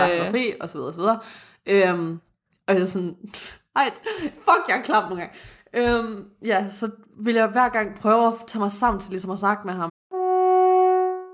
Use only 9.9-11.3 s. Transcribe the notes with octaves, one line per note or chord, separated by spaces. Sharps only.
F#4